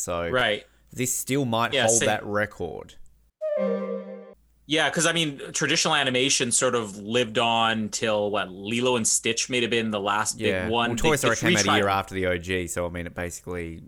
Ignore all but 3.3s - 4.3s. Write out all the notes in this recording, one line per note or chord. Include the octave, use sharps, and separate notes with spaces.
D#5
D5
G3 C5
A#4
C5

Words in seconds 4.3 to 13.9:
Yeah, because I mean, traditional animation sort of lived on till what Lilo and Stitch may have been the last Yeah. big one. Well, Toy Story came out a year after the OG, so I mean, it basically.